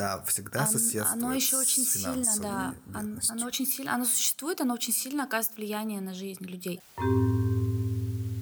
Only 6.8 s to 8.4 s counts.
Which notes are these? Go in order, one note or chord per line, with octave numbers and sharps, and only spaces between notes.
F#2 A2 C4 G4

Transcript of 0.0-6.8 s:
да, всегда он- соседствует Оно еще очень с сильно, да. Он- бедностью. Оно очень сильно, оно существует, оно очень сильно оказывает влияние на жизнь людей.